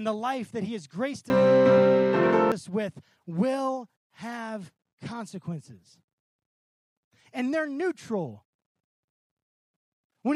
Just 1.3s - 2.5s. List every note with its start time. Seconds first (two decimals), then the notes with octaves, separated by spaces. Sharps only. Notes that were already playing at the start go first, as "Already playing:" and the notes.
Already playing: C3 G3 C4 C5
1.65 C3 G3 C4
2.13 D3 F3 A3 C5
2.23 A#4
2.33 A4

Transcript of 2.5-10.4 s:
us with will have consequences. And they're neutral. When